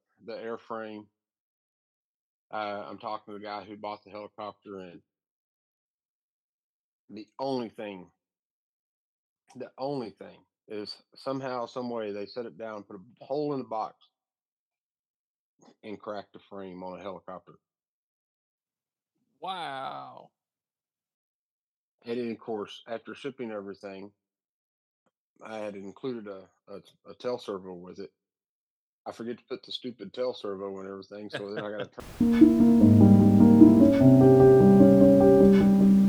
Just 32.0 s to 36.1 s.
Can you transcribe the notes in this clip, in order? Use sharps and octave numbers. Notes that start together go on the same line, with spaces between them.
A#3
E4
A#3
G#2
G3
G3
A#3
E4
C#4
C3
G4
G4
G3
C#4
C#4
G4
G3
G3
G3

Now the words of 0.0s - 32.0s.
the airframe. Uh, I'm talking to the guy who bought the helicopter, and the only thing, the only thing is somehow, some way they set it down, put a hole in the box, and cracked the frame on a helicopter. wow. And then, of course, after shipping everything, I had included a, a, a tail servo with it. I forget to put the stupid tail servo and everything, so then I got to